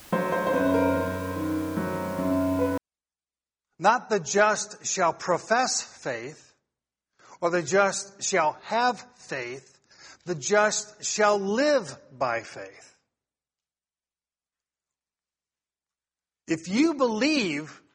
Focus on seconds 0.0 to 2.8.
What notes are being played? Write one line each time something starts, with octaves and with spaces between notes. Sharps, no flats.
F#3 C5
C5
C5
F#2 B4
A#4
F#2
D#3
F#3
F#2
B4